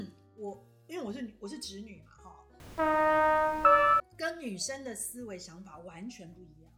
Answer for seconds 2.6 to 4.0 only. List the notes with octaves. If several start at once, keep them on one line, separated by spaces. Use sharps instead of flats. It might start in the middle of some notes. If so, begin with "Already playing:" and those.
D#4
D5 E6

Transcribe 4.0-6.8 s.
跟女生的思维想法完全不一样。